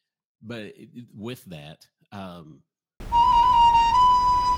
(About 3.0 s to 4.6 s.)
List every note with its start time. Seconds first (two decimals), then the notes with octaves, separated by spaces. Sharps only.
3.12 A#5
3.23 B5
3.32 A#5
3.43 B5
3.53 A#5
3.73 A#5
3.93 B5